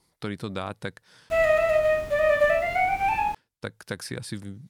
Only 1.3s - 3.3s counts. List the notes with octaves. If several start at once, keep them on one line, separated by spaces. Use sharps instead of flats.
E5
D#5
E5
D#5
D#5
D5
D#5
D5
D5
E5
F5
F#5
G5
G5
A5
G#5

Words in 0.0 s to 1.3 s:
ktorý to dá, tak